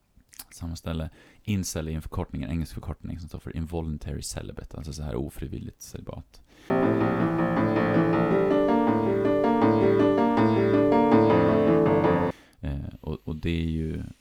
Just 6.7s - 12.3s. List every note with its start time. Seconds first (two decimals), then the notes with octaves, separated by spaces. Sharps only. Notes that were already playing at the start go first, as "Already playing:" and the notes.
Already playing: A#1 C3
6.82 A2
7.00 A#1
7.20 E3
7.38 A#1
7.56 A2 D3
7.76 A#1
7.94 E3
8.13 A#1
8.31 G3
8.50 D4
8.68 A#3
8.87 A2
9.06 G3
9.25 D4
9.44 A#3
9.61 A2
9.81 G3
9.99 D4
10.18 A#3
10.37 A2
10.55 D3 G3
10.73 D4
10.92 A#3
11.11 A2
11.30 F2
11.48 A3
11.67 E3
11.86 G1
12.04 F2